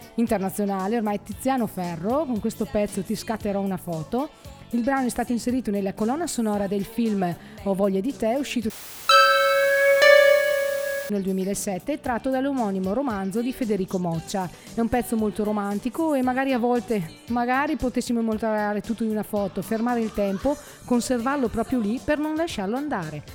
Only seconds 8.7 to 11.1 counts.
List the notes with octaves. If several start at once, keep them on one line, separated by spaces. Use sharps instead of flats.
C#5 E6 G6
D5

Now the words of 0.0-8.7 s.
internazionale, ormai Tiziano Ferro, con questo pezzo Ti scatterò una foto. Il brano è stato inserito nella colonna sonora del film Ho voglia di te, uscito